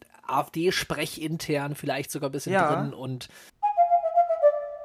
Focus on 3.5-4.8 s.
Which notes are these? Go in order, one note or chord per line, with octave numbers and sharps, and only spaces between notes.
G#5
F5
F5
E5
F5
E5
D5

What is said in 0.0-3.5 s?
AfD-Sprech intern, vielleicht sogar ein bisschen ja. drin und